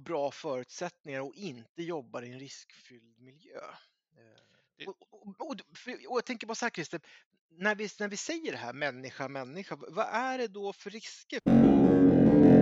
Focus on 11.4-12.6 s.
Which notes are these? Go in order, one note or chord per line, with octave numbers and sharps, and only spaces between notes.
F#1
C#2
F#2
F1
D2
F1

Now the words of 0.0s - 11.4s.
bra förutsättningar och inte jobbar i en riskfylld miljö. Eh, och, och, och, och, jag tänker bara så här Christer, när vi, när vi säger det här människa, människa, vad är det då för risker?